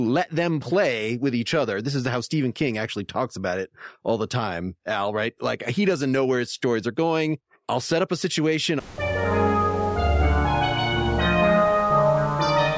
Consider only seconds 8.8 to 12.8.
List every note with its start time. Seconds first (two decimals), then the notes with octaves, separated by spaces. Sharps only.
8.98 F#2 D5
9.15 A#4
9.22 G#3
9.31 G#4
9.47 F#2
9.71 F#2
9.96 D2 F5
10.20 D3 F#5
10.44 A#2 G#5
10.61 F#5
10.69 A#2
10.77 F#5
10.93 D2
11.18 F3 D#5
11.41 G#3
11.66 G#3
11.91 D3
12.14 D3
12.39 D#3 D5
12.55 D#5